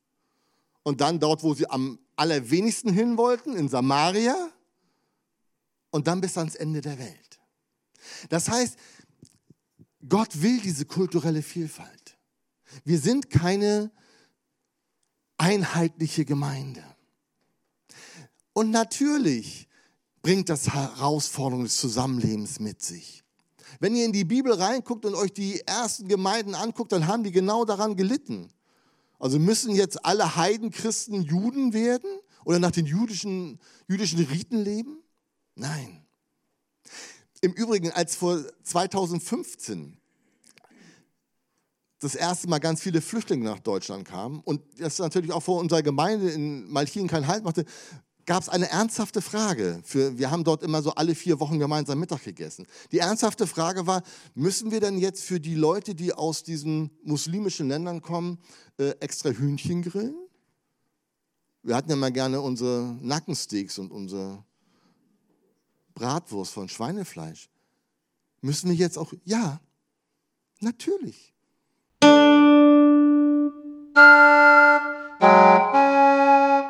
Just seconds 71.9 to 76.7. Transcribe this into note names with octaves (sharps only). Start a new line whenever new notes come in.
D4
D4 F6
F#3 G#3 G5
C#4 G#5